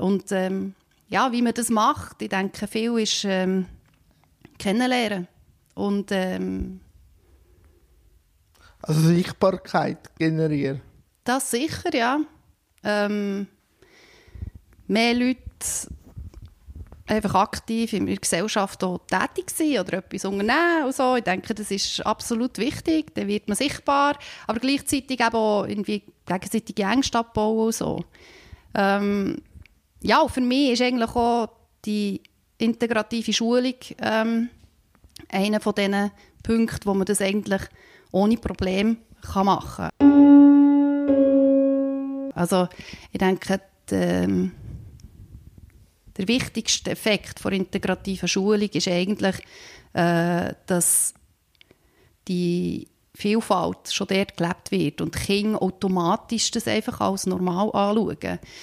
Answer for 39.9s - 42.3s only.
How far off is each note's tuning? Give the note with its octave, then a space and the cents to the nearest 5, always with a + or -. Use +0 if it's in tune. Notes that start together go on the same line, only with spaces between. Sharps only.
C#4 +45
C#4 -35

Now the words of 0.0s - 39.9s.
Und ähm, ja, wie man das macht, ich denke, viel ist ähm, kennenlernen. Und, ähm, also Sichtbarkeit generieren. Das sicher, ja. Ähm, mehr Leute einfach aktiv in der Gesellschaft tätig sein oder etwas unternehmen und so. Ich denke, das ist absolut wichtig, dann wird man sichtbar, aber gleichzeitig eben auch irgendwie gegenseitige Ängste abbauen und so. Ähm, ja, für mich ist eigentlich auch die integrative Schulung ähm, einer von diesen Punkten, wo man das eigentlich ohne Problem kann machen kann.